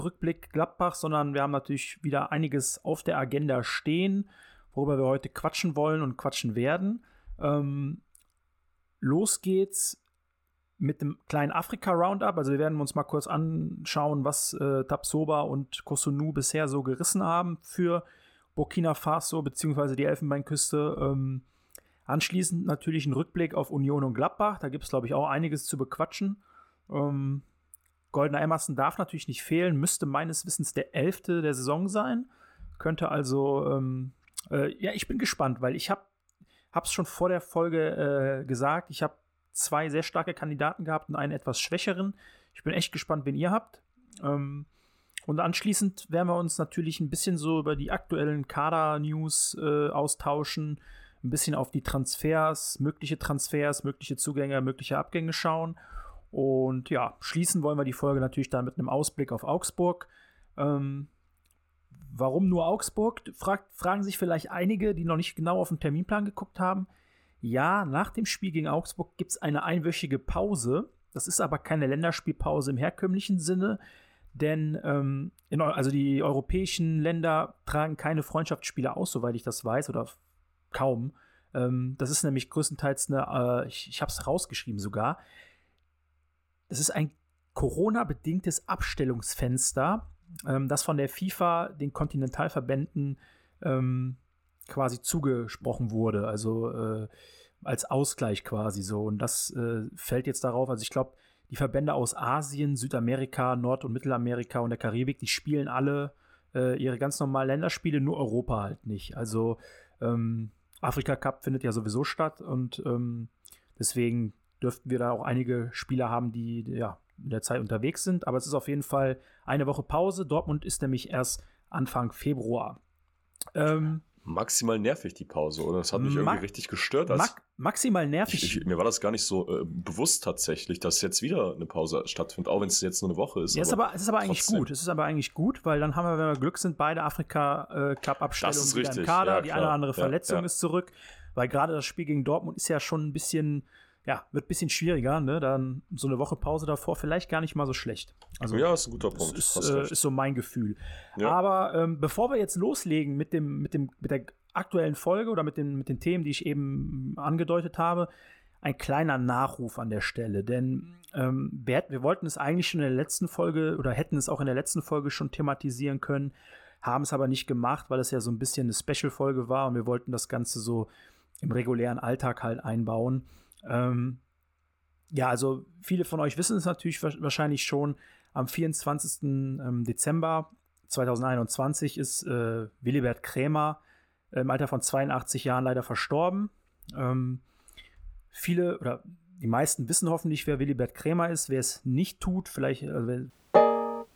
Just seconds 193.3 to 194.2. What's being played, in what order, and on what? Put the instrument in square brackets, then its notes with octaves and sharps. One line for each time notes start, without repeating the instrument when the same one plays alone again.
[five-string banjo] A#3 G#4 D5 D#5